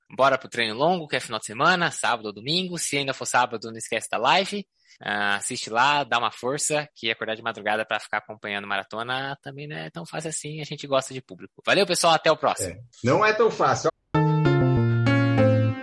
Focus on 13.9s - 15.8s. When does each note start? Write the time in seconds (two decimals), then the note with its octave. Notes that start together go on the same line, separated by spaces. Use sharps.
14.15 D#3 A4
14.45 C#3 F4
14.61 C3
14.77 A#2
15.06 C#4
15.38 A2 C4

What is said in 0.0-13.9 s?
Bora pro treino longo, que é final de semana, sábado ou domingo. Se ainda for sábado, não esquece da live. Uh, assiste lá, dá uma força, que acordar de madrugada para ficar acompanhando maratona também não é tão fácil assim, a gente gosta de público. Valeu, pessoal, até o próximo. É, não é tão fácil.